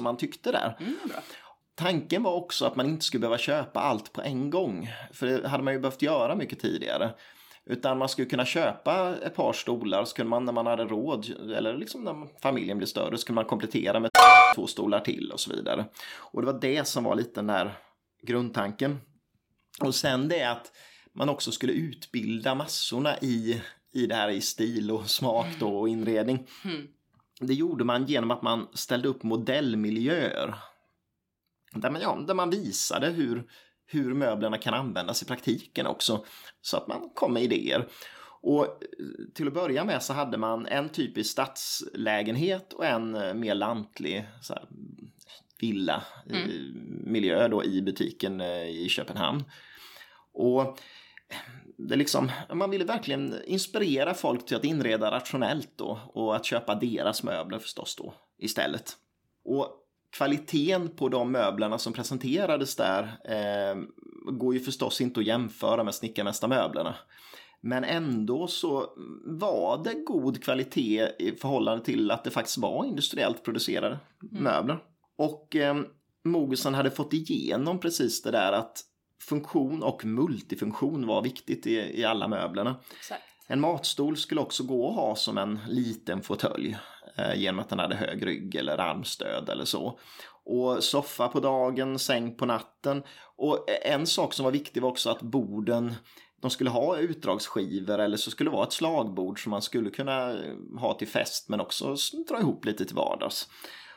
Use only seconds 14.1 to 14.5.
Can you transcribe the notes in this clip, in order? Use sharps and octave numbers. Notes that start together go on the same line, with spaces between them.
F#5 C6 D6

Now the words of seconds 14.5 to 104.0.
två stolar till och så vidare. Och det var det som var lite den där grundtanken. Och sen det att man också skulle utbilda massorna i, i det här i stil och smak då och inredning. Mm. Det gjorde man genom att man ställde upp modellmiljöer. Där man, ja, där man visade hur, hur möblerna kan användas i praktiken också. Så att man kom med idéer. Och eh, till att börja med så hade man en typisk stadslägenhet och en eh, mer lantlig här, villa mm. miljö då i butiken eh, i Köpenhamn. Och det liksom, man ville verkligen inspirera folk till att inreda rationellt då och att köpa deras möbler förstås då istället. Och kvaliteten på de möblerna som presenterades där eh, går ju förstås inte att jämföra med snickarmästarmöblerna. Men ändå så var det god kvalitet i förhållande till att det faktiskt var industriellt producerade mm. möbler. Och eh, Mogelsen hade fått igenom precis det där att funktion och multifunktion var viktigt i, i alla möblerna. Exakt. En matstol skulle också gå att ha som en liten fåtölj eh, genom att den hade hög rygg eller armstöd eller så. Och soffa på dagen, säng på natten. Och en sak som var viktig var också att borden de skulle ha utdragsskivor eller så skulle det vara ett slagbord som man skulle kunna ha till fest men också dra ihop lite till vardags.